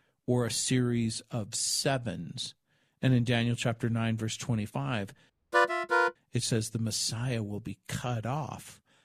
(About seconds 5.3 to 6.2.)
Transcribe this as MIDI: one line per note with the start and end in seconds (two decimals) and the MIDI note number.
5.54 5.64 65
5.54 5.64 71
5.54 5.64 74
5.69 5.83 65
5.69 5.83 76
5.90 6.07 65
5.90 6.07 70
5.90 6.07 71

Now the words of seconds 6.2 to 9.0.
it says the Messiah will be cut off